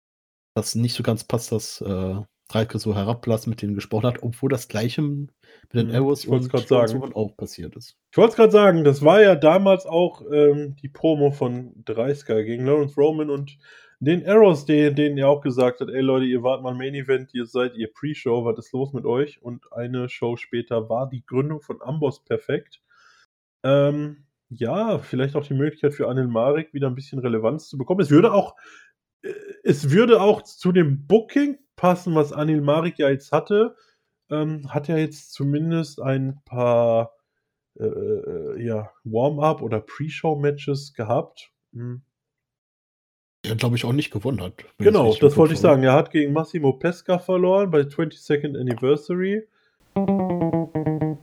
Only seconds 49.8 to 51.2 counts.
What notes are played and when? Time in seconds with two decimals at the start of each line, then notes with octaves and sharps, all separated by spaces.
49.96 G3
50.08 G3
50.19 F#3
50.30 F3
50.41 E3
50.53 E3
50.75 D#3
50.86 D#3
51.01 D#3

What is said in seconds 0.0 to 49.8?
das nicht so ganz passt, dass äh, Dreisker so herablassen mit denen gesprochen hat, obwohl das gleiche mit den Arrows wollt's und. Lawrence auch passiert ist. Ich wollte es gerade sagen, das war ja damals auch ähm, die Promo von Dreisker gegen Lawrence Roman und den Arrows, den, denen er auch gesagt hat, ey Leute, ihr wart mal Main Event, ihr seid ihr Pre-Show, was ist los mit euch? Und eine Show später war die Gründung von Amboss perfekt. Ähm, ja, vielleicht auch die Möglichkeit für Anil Marek wieder ein bisschen Relevanz zu bekommen. Es würde auch, äh, es würde auch zu dem Booking passen, was Anil Marek ja jetzt hatte. Ähm, hat er jetzt zumindest ein paar äh, äh, ja, Warm-up oder Pre-Show-Matches gehabt. Hm. Der, glaube ich, auch nicht gewonnen hat. Genau, das wollte ich sagen. Er hat gegen Massimo Pesca verloren bei 22nd Anniversary.